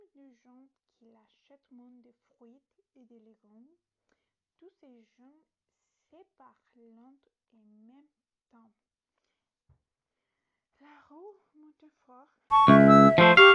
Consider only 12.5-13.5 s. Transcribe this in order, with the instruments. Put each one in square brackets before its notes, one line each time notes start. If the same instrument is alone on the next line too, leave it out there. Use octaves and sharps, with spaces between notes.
[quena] A5 [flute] C#6
[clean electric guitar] C#2 [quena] E5
[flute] E6
[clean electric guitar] F3 A3 [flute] C5
[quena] G4 [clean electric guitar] F5 [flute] C#6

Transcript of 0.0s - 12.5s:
des gens qui achètent de fruits et de légumes. Tous ces gens se parlent en même temps. La rue Montefort.